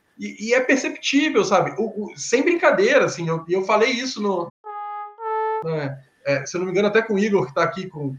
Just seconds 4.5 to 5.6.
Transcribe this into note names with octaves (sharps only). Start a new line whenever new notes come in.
G#4
A4